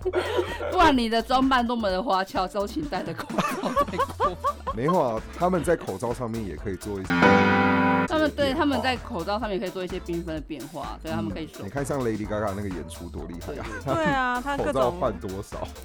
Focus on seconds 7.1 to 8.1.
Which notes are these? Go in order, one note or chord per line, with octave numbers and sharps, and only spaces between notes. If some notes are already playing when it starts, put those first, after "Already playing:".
Already playing: F2
G2 B3 B4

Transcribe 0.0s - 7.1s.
不管你的装扮多么的花俏，都请戴着口罩再过来。没有啊，他们在口罩上面也可以做一些。